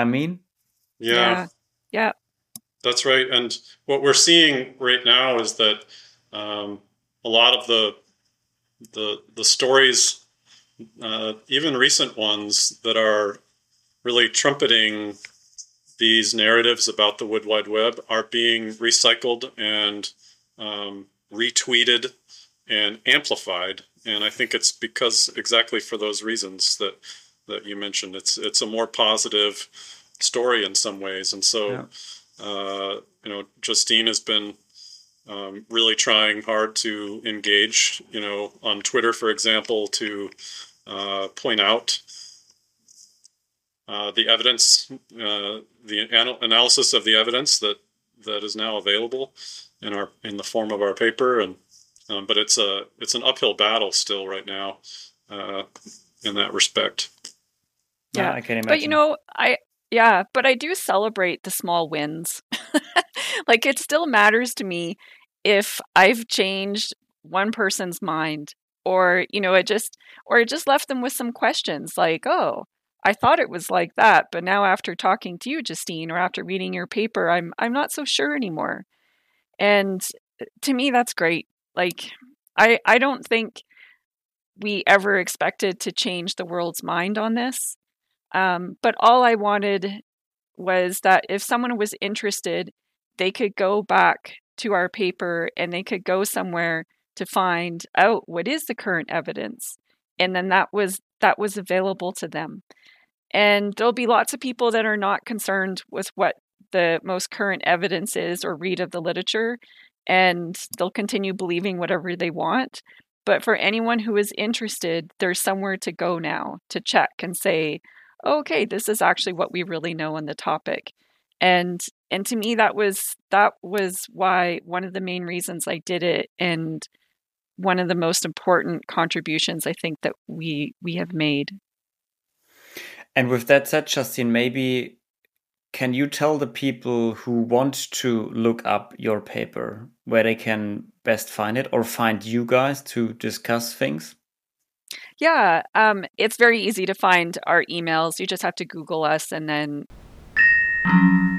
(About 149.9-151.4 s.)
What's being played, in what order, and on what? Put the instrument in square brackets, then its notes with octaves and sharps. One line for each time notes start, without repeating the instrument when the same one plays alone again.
[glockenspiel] A6 A#6 E7
[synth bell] F3 F#3 C#4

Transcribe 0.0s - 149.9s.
mean? Yeah. Yeah. Yeah. That's right. And what we're seeing right now is that um, a lot of the the the stories, uh, even recent ones that are really trumpeting these narratives about the Wood Wide Web, are being recycled and um, retweeted and amplified. And I think it's because exactly for those reasons that that you mentioned. It's it's a more positive story in some ways, and so. Yeah. Uh, you know, Justine has been um, really trying hard to engage, you know, on Twitter, for example, to uh, point out uh, the evidence, uh, the anal- analysis of the evidence that that is now available in our in the form of our paper, and um, but it's a it's an uphill battle still right now uh, in that respect. Yeah. I can imagine. But you know, I yeah, but I do celebrate the small wins. like it still matters to me if I've changed one person's mind or you know it just or it just left them with some questions like, "Oh, I thought it was like that, but now after talking to you, Justine, or after reading your paper, I'm I'm not so sure anymore." And uh, to me that's great. Like I I don't think we ever expected to change the world's mind on this. Um, but all I wanted was that if someone was interested, they could go back to our paper and they could go somewhere to find out what is the current evidence, and then that was that was available to them. And there'll be lots of people that are not concerned with what the most current evidence is or read of the literature, and they'll continue believing whatever they want. But for anyone who is interested, there's somewhere to go now to check and say, okay, this is actually what we really know on the topic. And and to me that was that was why one of the main reasons I did it and one of the most important contributions I think that we we have made. And with that said, Justine, maybe can you tell the people who want to look up your paper where they can best find it or find you guys to discuss things? Yeah, um, it's very easy to find our emails. You just have to Google us and then